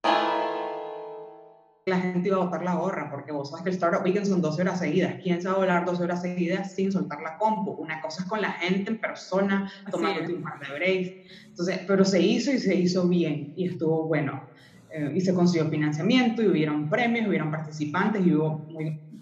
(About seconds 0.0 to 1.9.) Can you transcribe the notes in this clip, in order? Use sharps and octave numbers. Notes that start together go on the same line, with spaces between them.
D#3 E3 A3 E4 F4